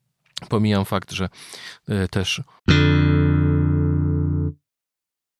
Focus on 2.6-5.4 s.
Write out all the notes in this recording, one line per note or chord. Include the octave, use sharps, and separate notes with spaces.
F2 D3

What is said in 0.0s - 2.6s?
Pomijam fakt, że e, też